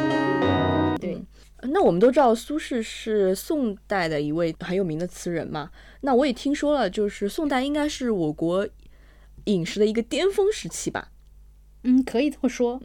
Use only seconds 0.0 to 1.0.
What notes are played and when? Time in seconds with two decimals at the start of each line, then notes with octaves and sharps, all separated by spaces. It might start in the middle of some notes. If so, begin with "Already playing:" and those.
Already playing: C#3 D#4
0.10 C#4 D#4
0.26 F#3
0.42 F#2 B3
0.57 D#3
0.74 D#4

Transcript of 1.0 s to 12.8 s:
对。那我们都知道苏轼是宋代的一位很有名的词人嘛。那我也听说了，就是宋代应该是我国饮食的一个巅峰时期吧。嗯，可以这么说。